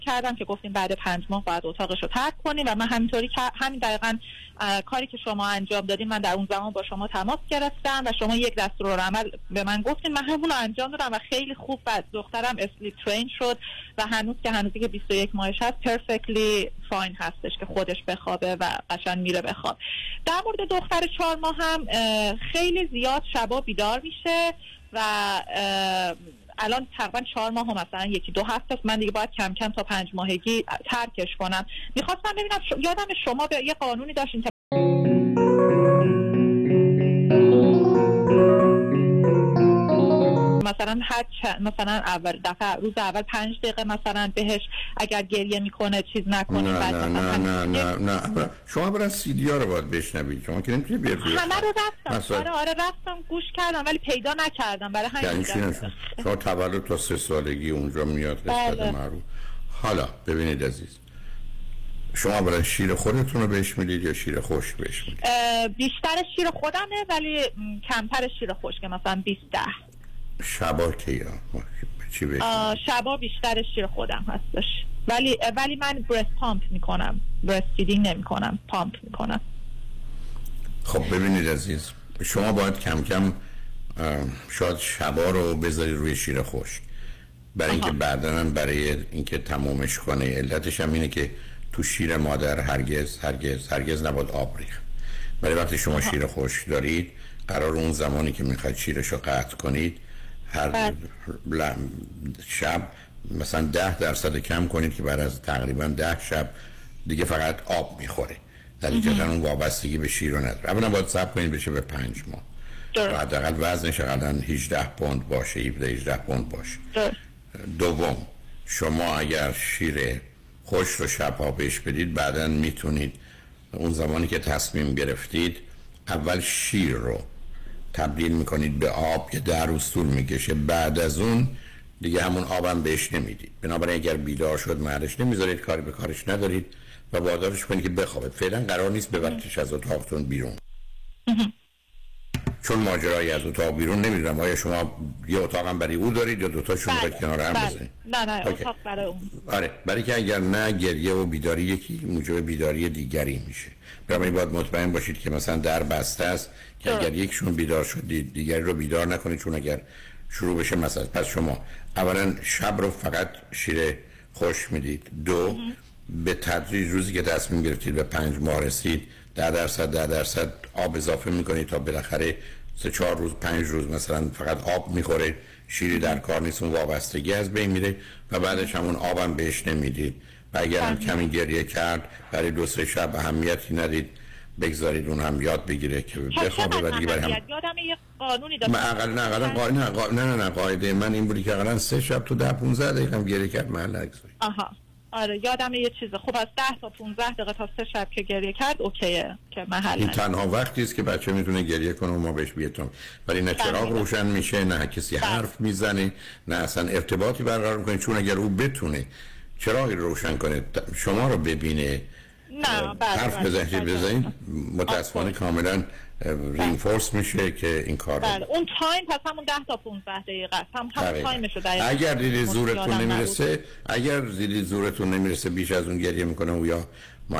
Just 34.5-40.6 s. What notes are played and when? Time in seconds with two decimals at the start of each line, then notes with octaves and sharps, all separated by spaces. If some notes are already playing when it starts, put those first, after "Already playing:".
34.72 C#3 F3 C#4
35.05 B2 F#3
35.37 F#3 A#4
35.40 B2
35.47 B4
35.59 C#5
35.69 C#3 F3 C#5
35.85 C#5
36.01 A#2 F#3
36.34 B2 F#3
36.65 C#3 F#3
36.98 C#3 F#3
37.30 A#2 F#3 D#4
37.41 C#4
37.52 B3
37.62 B2 F#3 C#4
37.73 F4
37.84 F#4
37.95 A#2 F3 A#4
38.27 A#2 F#3 B4
38.38 C#5
38.49 D#5
38.59 B2 F#3 C#5
38.91 C#3 F#3
39.24 C#3 B4
39.27 F3
39.34 A#4
39.56 A#2 F3 F4
39.88 B2 D#4
39.92 F#3
39.99 C#4
40.10 D#4
40.20 C#3 F3 C#4
40.36 A#4